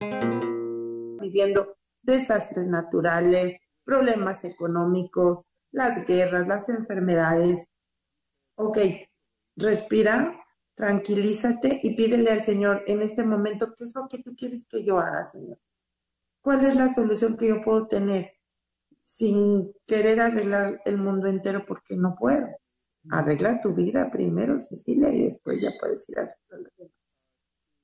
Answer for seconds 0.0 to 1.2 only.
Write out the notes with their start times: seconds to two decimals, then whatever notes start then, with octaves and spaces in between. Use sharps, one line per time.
0.01 G#3
0.11 C4
0.21 A#2
0.31 B3
0.42 A#2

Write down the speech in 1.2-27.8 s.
viviendo desastres naturales, problemas económicos, las guerras, las enfermedades. Ok, respira, tranquilízate y pídele al Señor en este momento, ¿qué es lo que tú quieres que yo haga, Señor? ¿Cuál es la solución que yo puedo tener sin querer arreglar el mundo entero porque no puedo? Arregla tu vida primero, Cecilia, y después ya puedes ir a arreglar los demás.